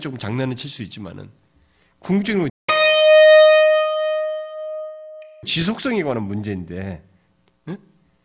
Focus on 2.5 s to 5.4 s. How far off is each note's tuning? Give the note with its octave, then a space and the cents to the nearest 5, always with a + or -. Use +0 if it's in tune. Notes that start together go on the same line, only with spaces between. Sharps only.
D#5 -5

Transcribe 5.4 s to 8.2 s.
지속성에 관한 문제인데 응?